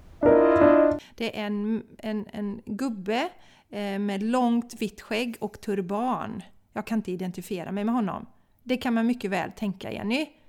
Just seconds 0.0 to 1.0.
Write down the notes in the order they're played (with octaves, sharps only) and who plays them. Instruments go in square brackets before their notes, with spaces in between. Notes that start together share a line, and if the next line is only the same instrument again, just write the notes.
[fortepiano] D4 A#4 [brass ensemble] E4 F4 D#5
[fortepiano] D4